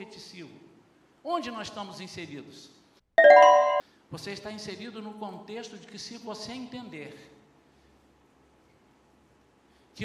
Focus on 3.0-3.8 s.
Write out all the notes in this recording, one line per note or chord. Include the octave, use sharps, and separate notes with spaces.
E5
D5
F#5
B5
C6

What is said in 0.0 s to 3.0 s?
te sigo. Onde nós estamos inseridos?